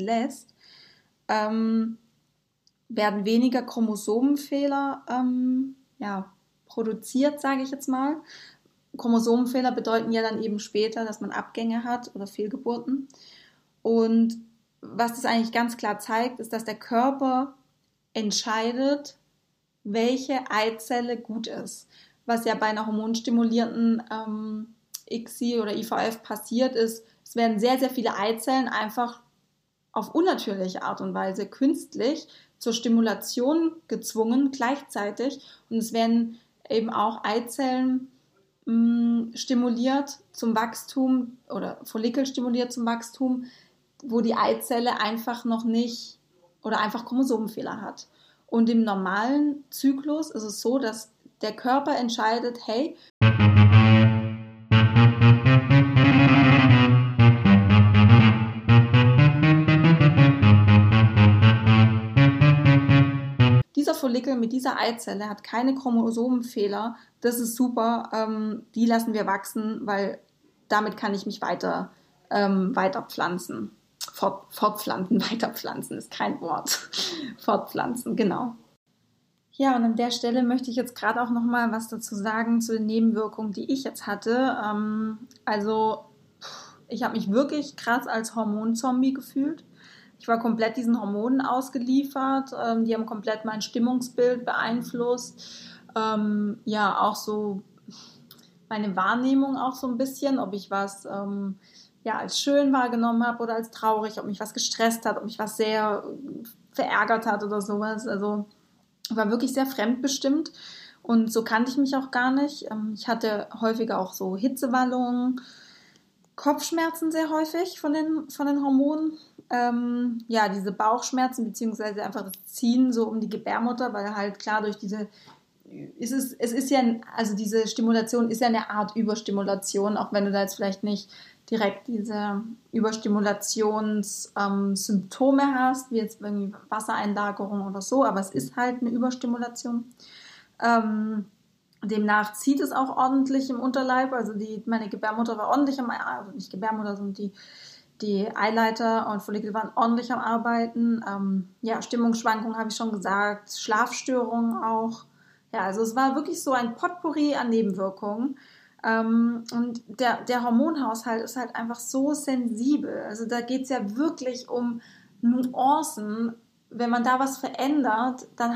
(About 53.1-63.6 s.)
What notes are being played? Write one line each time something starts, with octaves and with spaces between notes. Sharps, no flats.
A2
G#2
G#2
A2
A2
A#2
A#2
C3
C#3
C3
C#3
C3
C#3
C3
C#3
C3
C#3
C3
B2
A#2
G2
G#2
G#2
A#2
A2
A#2
B2
D3
D#3
D#3
E3
D3
C#3
G#2
G#2
A2
G#2
A2
A2
C#3
D3
C#3
C#3
B2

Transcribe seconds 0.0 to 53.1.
lässt, ähm, werden weniger Chromosomenfehler ähm, ja, produziert, sage ich jetzt mal. Chromosomenfehler bedeuten ja dann eben später, dass man Abgänge hat oder Fehlgeburten. Und was das eigentlich ganz klar zeigt, ist, dass der Körper entscheidet, welche Eizelle gut ist. Was ja bei einer hormonstimulierten ähm, ICSI oder IVF passiert ist, es werden sehr, sehr viele Eizellen einfach auf unnatürliche Art und Weise künstlich zur Stimulation gezwungen gleichzeitig und es werden eben auch Eizellen mh, mm, stimuliert zum Wachstum oder Follikel stimuliert zum Wachstum, wo die Eizelle einfach noch nicht oder einfach Chromosomenfehler hat. Und im normalen Zyklus ist es so, dass der Körper entscheidet, hey,